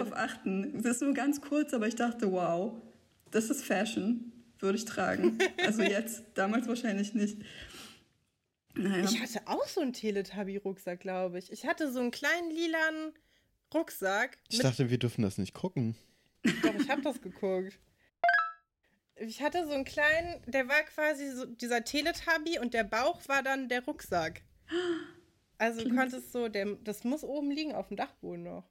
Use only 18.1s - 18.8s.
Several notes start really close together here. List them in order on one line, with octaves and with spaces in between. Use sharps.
F5 G6 G#6 E6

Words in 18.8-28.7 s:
Ich hatte so einen kleinen, der war quasi so dieser Teletubby und der Bauch war dann der Rucksack. Also du konntest so, der, das muss oben liegen auf dem Dachboden noch.